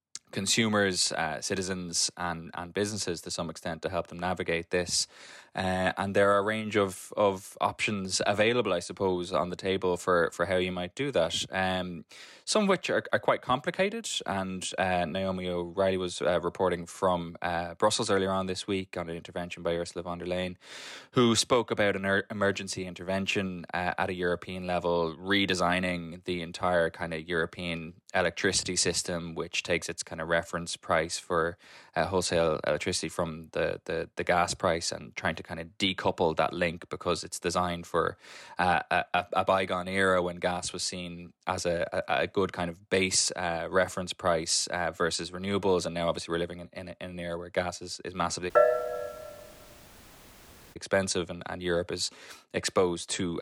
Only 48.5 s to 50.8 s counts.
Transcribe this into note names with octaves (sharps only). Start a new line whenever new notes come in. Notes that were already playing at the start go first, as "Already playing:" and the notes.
B4 D5 D#5 F5